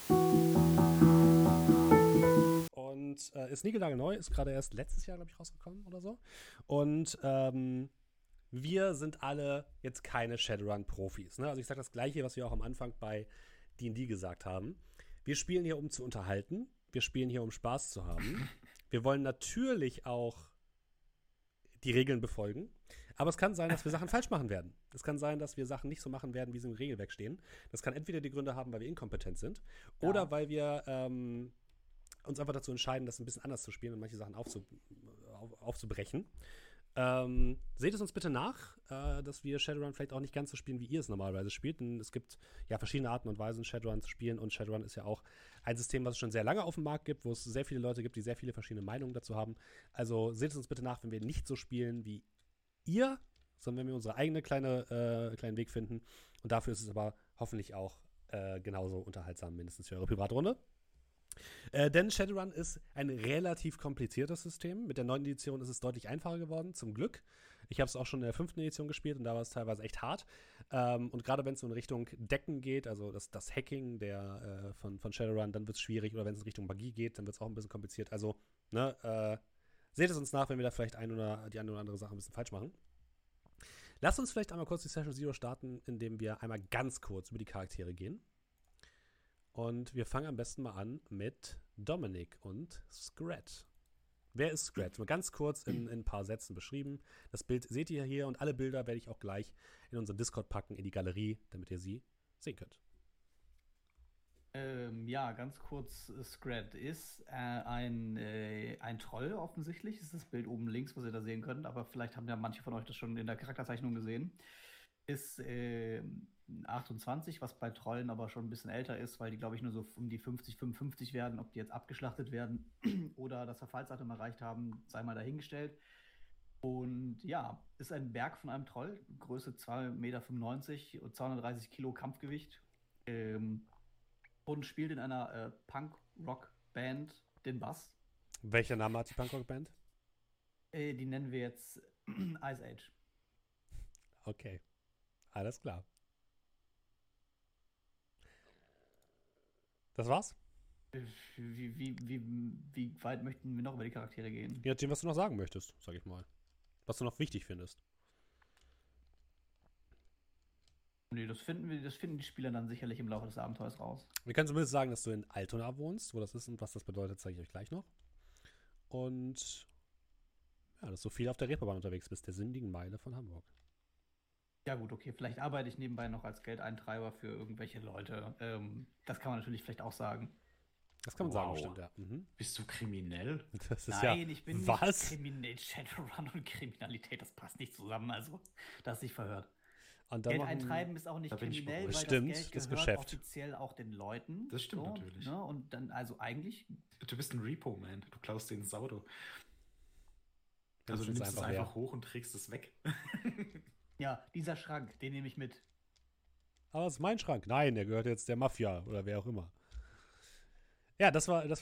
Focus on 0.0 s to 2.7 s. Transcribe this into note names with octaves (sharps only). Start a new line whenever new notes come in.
E3 F#4
E3
E2
E2
E3
E2
E2
E3
E3 A4
E3
B4
E3